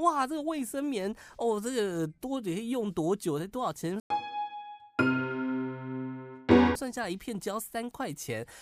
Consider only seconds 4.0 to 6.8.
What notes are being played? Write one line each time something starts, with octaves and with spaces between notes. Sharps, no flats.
G#5
C3 F6 D#7
E2 G3 B3 C#4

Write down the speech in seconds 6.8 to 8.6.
算下来一片只要三块钱，